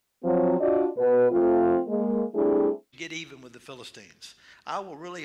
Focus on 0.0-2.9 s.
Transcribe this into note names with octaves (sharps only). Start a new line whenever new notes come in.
F3 F#3 C4
D4 F4 F#4 D5 D#5
B2 B4
F3 A3 C4 F4
G#3 A#3
G3 A3 C4 D4 E4 G#4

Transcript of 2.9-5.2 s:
get even with the Philistines. I will really